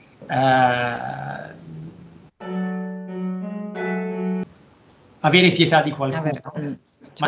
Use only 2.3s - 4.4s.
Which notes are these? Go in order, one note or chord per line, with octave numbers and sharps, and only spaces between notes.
F#3 F#4 A4 D5 A5
F#3
G#3
F#3 F#4 A4 E5 G#5
F#3